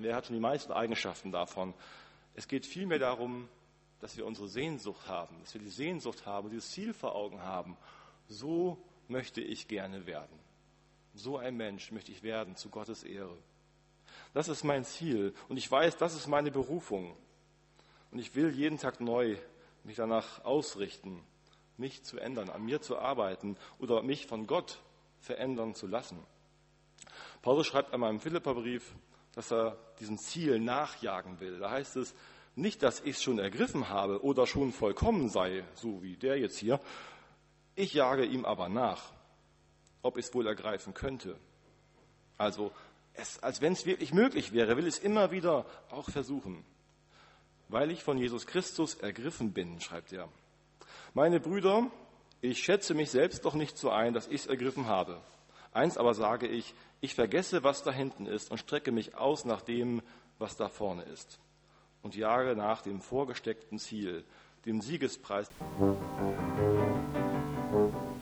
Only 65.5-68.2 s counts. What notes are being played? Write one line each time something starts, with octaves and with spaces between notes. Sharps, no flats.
F2 D#3 G3 C4
G1 G2
F2 D#3 G3 C4
G1 G2
F2 D#3 G3 C4
D2 G#2
C3 G3 B3 D4
D2
C3 G3 B3 D4
D2
C3 G3 B3 D4
D2 G#2
C3 G3 B3 D4